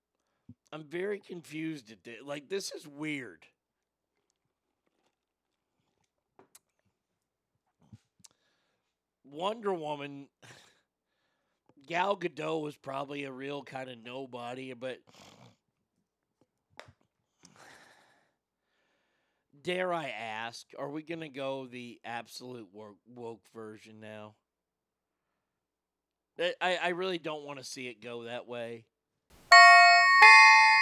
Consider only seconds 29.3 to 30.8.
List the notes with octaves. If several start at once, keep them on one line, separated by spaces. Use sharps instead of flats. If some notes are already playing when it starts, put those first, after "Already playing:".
F5 C#6 A#6 C#7
A5 A6 C7 D#7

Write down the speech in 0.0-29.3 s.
I'm very confused at this. Like, this is weird. Wonder Woman, Gal Gadot was probably a real kind of nobody, but dare I ask, are we going to go the absolute woke, woke version now? I, I really don't want to see it go that way.